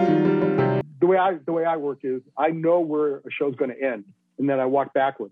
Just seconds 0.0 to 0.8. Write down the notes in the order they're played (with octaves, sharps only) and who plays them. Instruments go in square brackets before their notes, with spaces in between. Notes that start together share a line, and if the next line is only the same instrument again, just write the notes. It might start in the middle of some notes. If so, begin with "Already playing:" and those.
Already playing: [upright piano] F#3 G3 F4
D#3
G3
G3
C3 G4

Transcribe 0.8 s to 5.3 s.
the way I the way I work is I know where a show's going to end, and then I walk backward.